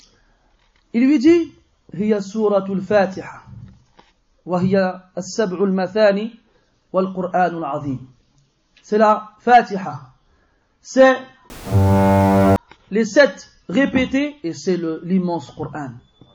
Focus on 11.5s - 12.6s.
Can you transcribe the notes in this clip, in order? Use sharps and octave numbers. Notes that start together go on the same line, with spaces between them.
G2